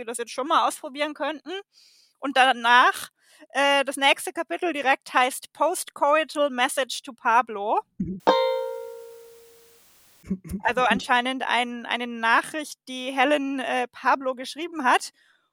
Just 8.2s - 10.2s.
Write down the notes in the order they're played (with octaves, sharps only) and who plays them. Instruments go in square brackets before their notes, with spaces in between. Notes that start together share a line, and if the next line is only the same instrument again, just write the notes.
[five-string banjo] A#4 C5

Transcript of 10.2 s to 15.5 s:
Also anscheinend ein, eine Nachricht, die Helen äh, Pablo geschrieben hat.